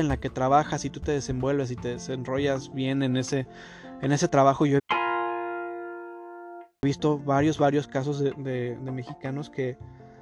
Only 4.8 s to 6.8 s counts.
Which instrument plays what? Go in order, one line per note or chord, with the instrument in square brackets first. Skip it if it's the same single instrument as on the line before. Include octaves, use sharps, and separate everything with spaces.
[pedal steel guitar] F4 A#4 G#5 B5 C6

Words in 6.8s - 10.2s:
visto varios, varios casos de, mexicanos que,